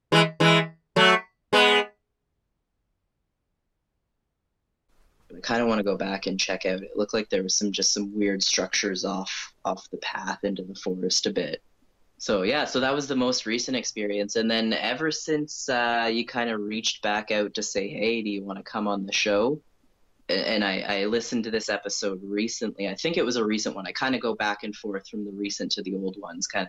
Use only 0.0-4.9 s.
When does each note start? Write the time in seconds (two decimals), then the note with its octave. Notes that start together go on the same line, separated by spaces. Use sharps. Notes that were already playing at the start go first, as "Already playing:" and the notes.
0.12 E3 G#3
0.40 E3 G#3
0.96 F#3 A3
1.53 G#3 B3